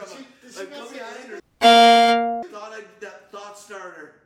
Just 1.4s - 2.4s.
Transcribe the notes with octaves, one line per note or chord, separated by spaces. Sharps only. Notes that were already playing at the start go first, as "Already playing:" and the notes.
A#3 F5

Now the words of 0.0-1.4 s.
Did I'm she- like, did like say behind her.